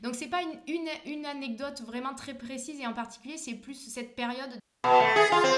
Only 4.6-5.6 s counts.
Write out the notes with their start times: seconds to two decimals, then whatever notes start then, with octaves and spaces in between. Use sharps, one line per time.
4.84 B2
5.00 A3
5.16 G#4
5.32 F4
5.44 C4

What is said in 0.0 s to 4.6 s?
Donc, c'est pas une, une, une, anecdote vraiment très précise et en particulier, c'est plus cette période